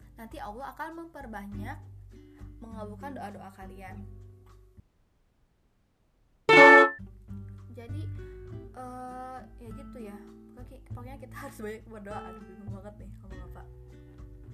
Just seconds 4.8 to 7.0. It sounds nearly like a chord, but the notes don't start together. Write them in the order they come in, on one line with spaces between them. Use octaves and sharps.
A4 F4 C#4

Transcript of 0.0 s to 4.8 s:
nanti Allah akan memperbanyak mengabulkan doa-doa kalian.